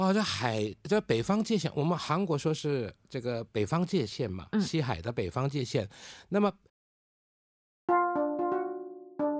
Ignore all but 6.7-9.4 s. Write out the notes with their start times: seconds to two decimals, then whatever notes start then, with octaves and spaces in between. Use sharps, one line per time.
7.89 F4
8.16 D4
8.39 F4
8.52 F#4
9.19 D4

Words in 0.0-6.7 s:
啊，这海这北方界限，我们韩国说是这个北方界限嘛，西海的北方界限。那么